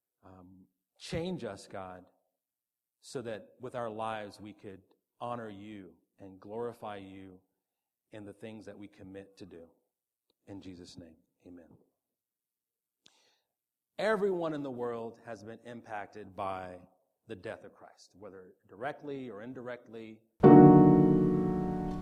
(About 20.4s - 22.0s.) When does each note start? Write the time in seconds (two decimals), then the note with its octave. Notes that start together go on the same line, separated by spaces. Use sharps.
20.43 D3 D#3 F#3 A#3 F#4 A#4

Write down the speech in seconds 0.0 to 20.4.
um, change us, God, so that with our lives we could honor you and glorify you in the things that we commit to do. In Jesus' name, amen. Everyone in the world has been impacted by the death of Christ, whether directly or indirectly,